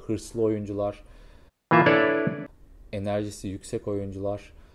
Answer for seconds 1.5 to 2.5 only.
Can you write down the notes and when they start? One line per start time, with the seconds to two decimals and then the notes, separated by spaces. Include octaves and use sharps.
1.71 E3 A#3 F4 E5
1.86 D4 E4 A4 B4 C#5 D5